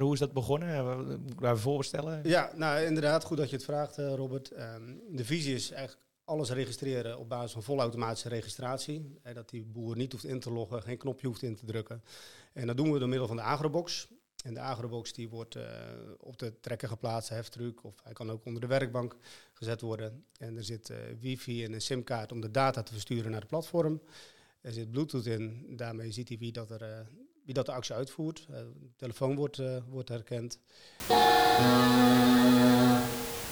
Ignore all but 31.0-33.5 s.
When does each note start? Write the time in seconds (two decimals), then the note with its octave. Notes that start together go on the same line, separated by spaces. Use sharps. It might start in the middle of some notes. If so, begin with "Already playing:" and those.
31.10 F4 F#4 A#4 G#5
31.58 B2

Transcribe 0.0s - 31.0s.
Hoe is dat begonnen? Eh, Moet ik daar voorstellen? Ja, nou inderdaad, goed dat je het vraagt, eh, Robert. Ehm, de visie is eigenlijk alles registreren op basis van volautomatische registratie. Eh, dat die boer niet hoeft in te loggen, geen knopje hoeft in te drukken. En dat doen we door middel van de agrobox. En de agrobox die wordt eh, op de trekker geplaatst, heftruck, of hij kan ook onder de werkbank gezet worden. En er zit eh, wifi en een simkaart om de data te versturen naar het platform. Er zit bluetooth in, daarmee ziet hij wie dat, er, wie dat de actie uitvoert. De telefoon wordt, wordt herkend.